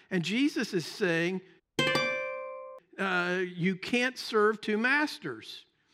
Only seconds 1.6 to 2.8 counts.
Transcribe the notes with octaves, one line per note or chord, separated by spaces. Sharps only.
C5
D5
D6